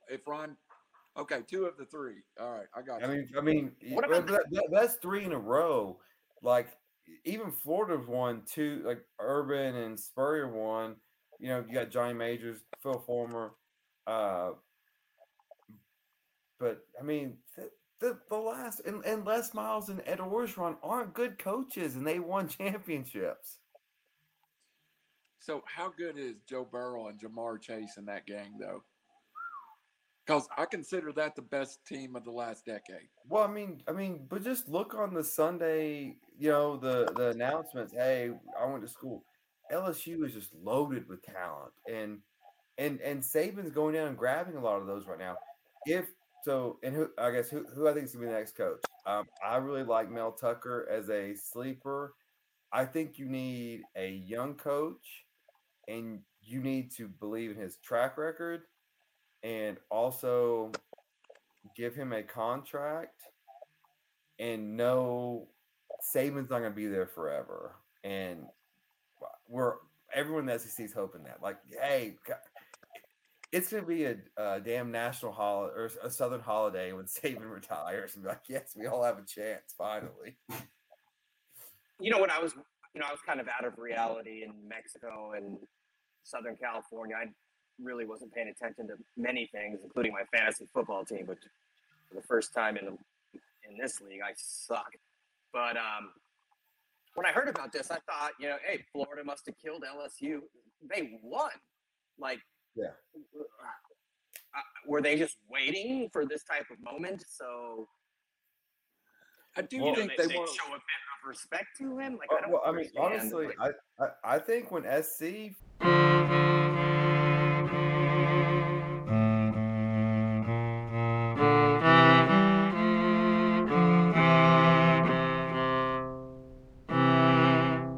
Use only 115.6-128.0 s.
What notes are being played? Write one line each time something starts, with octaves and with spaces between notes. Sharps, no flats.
D3 F3
D3 F3
D3 F3
D3 F3
A2
A2
A#2
A#2
A#2 D3
C3 E3
E3 G3
F3 A3
D3 F3
C3 E3
C3 E3
C3
C3 E3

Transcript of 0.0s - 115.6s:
if Ron, okay, two of the three. All right, I got you. I mean, I mean, What about- that- that- that's three in a row. Like even Florida's won two. Like Urban and Spurrier won. You know, you got Johnny Majors, Phil Fulmer. Uh, but I mean, the, the, the last and, and Les Miles and Ed Orgeron aren't good coaches, and they won championships. so how good is Joe Burrow and Ja'Marr Chase in that gang, though? Because I consider that the best team of the last decade. Well, I mean, I mean, but just look on the Sunday, you know, the the announcements. Hey, I went to school. LSU is just loaded with talent, and and and Saban's going down and grabbing a lot of those right now. If so, and who I guess who who I think is gonna be the next coach. Um, I really like Mel Tucker as a sleeper. I think you need a young coach, and you need to believe in his track record, and also give him a contract and know Saban's not to be there forever. And we're everyone in the SEC is hoping that, like, hey, it's to be a, a damn national holiday or a Southern holiday when Saban retires and be like, yes, we all have a chance finally. you know when I was you know I was kind of out of reality in Mexico and Southern California. I really wasn't paying attention to many things, including my fantasy football team, which for the first time in the, in this league I suck. But um, when I heard about this, I thought, you know, hey, Florida must have killed LSU. They won. Like, Yeah. uh, were they just waiting for this type of moment? So I do Well, think they, they, they want. show a bit of respect to him. Like, I don't well, I mean, honestly, Like, I, I I think when SC